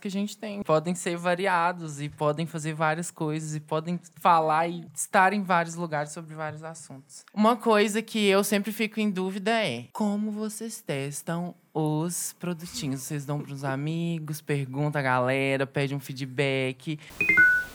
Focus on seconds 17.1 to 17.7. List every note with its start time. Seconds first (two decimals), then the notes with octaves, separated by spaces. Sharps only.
17.21 D#7
17.29 C7
17.37 F#6